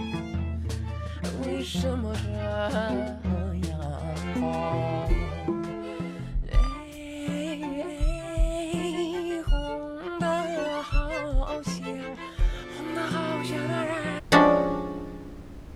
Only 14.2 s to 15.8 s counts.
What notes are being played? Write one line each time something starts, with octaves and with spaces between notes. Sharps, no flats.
F3 G#3 C#4 D4 F#4 G4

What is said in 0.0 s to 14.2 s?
为什么这哎，红得好像，红得好像那燃